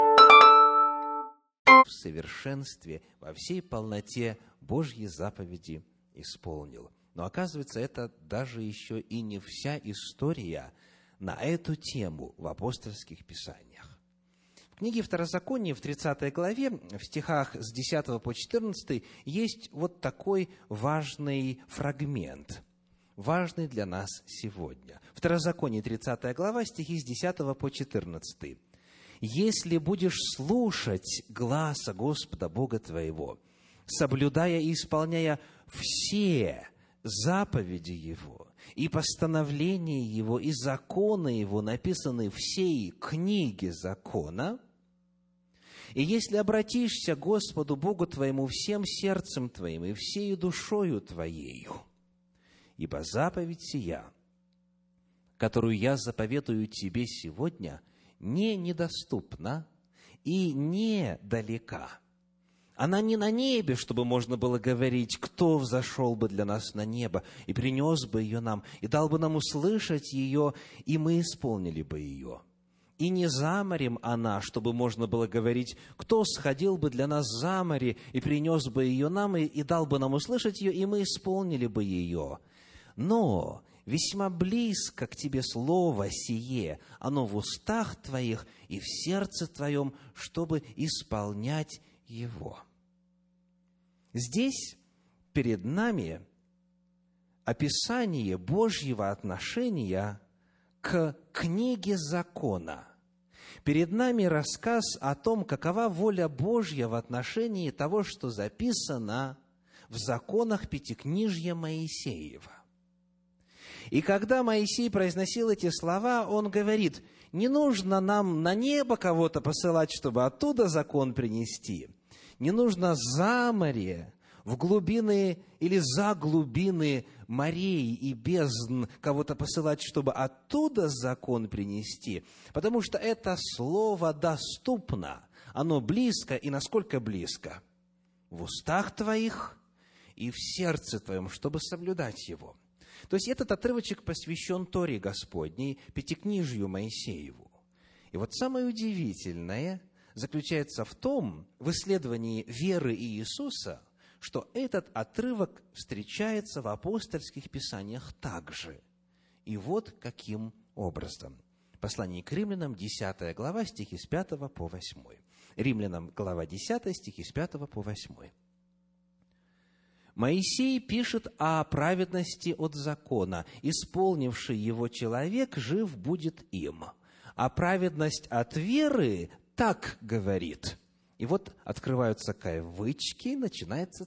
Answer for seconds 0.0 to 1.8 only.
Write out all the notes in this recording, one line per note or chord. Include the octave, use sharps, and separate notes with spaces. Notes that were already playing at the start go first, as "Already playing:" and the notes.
Already playing: D4 A4
E6
D6
E6
C4 C6